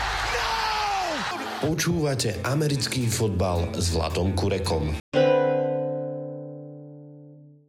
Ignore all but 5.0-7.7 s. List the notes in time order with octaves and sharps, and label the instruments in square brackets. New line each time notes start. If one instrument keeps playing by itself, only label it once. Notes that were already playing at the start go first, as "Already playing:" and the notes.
[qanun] D3 C4 B4 B5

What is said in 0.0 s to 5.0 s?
No! Počúvate americký fotbal s Vladom Kurekom.